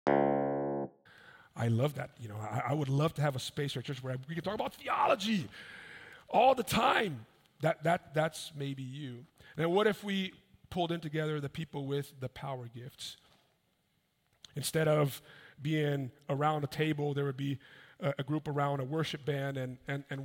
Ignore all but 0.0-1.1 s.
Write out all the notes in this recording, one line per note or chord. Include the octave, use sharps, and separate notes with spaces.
C#2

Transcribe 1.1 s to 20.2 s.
I love that. You know, I, I would love to have a space or a church where we can talk about theology all the time. That, that, that's maybe you. And what if we pulled in together the people with the power gifts. Instead of being around a table, there would be a, a group around a worship band, and, and, and